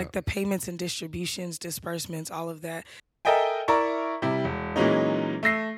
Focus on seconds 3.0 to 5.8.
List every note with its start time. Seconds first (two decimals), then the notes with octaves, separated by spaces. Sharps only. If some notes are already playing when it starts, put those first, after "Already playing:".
3.25 A4 A#4 D#5 E5 G5 G#5
3.68 E4 A#4 D5 E5 A#5 C#6
4.22 C3 G3 E4
4.44 E1
4.76 A#2 E3 F#3 G#3 C#4 D#4
5.43 A3 E6 A#6 C7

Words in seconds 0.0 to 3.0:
like the payments and distributions, disbursements, all of that.